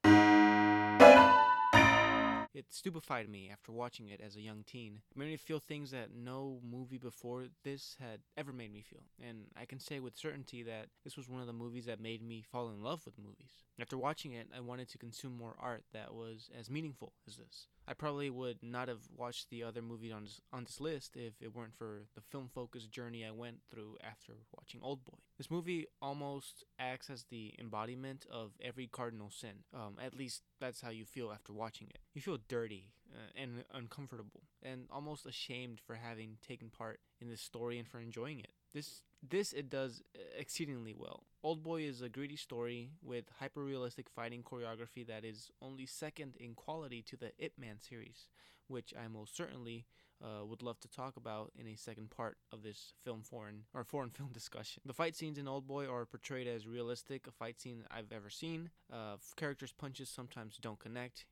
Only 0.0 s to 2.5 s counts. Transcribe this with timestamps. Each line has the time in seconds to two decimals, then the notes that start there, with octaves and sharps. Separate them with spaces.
0.04 G#2
1.00 C4 B4 D5 E5 F5 G#5
1.16 A5 B5 F#6
1.73 A1 A#5 A6 D7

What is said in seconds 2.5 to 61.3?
It stupefied me after watching it as a young teen. It made me feel things that no movie before this had ever made me feel. And I can say with certainty that this was one of the movies that made me fall in love with movies. After watching it, I wanted to consume more art that was as meaningful as this. I probably would not have watched the other movies on this, on this list if it weren't for the film focused journey I went through after watching Old Boy. This movie almost acts as the embodiment of every cardinal sin. Um, at least that's how you feel after watching it. You feel dirty uh, and uncomfortable and almost ashamed for having taken part in this story and for enjoying it. This this it does exceedingly well. Old Boy is a gritty story with hyper realistic fighting choreography that is only second in quality to the Ip Man series, which I most certainly uh, would love to talk about in a second part of this film foreign or foreign film discussion. The fight scenes in Old Boy are portrayed as realistic a fight scene I've ever seen. Uh, characters' punches sometimes don't connect.